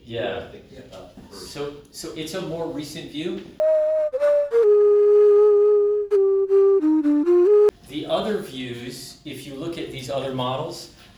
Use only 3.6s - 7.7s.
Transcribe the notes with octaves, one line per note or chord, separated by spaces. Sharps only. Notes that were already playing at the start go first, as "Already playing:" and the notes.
Already playing: D#5
C5
D5
A#4
G#4
G#4
G4
G4
D#4
D4
F4
G#4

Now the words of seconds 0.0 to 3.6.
Yeah. I think, uh, first. So, so it's a more recent view.